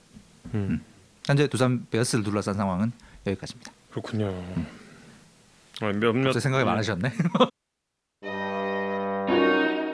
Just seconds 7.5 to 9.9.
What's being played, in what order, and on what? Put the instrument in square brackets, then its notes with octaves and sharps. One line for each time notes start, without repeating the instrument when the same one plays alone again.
[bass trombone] G2 [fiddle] D#5
[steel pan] C#4 F4 F#4 [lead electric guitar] D#4 [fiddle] A#4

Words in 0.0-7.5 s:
음. 현재 두산 베어스를 둘러싼 상황은 여기까지입니다. 그렇군요. 아, 몇몇 갑자기 생각이 많으셨네.